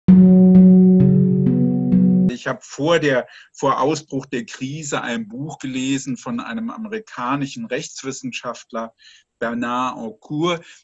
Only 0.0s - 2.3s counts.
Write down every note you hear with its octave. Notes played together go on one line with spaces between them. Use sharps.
F#3
F#3
C#3
B3
F#3